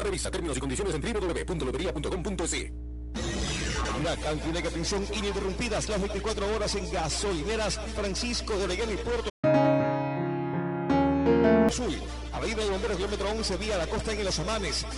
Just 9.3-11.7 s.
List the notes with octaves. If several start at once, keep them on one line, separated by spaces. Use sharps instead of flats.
C#3 D#4
C#4
D#4
C#3
F3
F3
D#2 C#4
F3 A#3
A3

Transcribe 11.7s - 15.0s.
Azul. Avenida de Bomberos, kilómetro 11, vía la costa en Los Amanes.